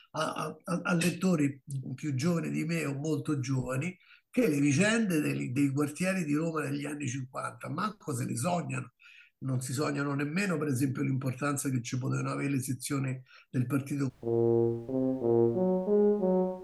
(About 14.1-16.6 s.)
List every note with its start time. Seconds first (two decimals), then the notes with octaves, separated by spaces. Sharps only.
14.23 A#2
14.89 C3
15.21 A#2
15.55 F#3
15.87 G#3
16.20 F#3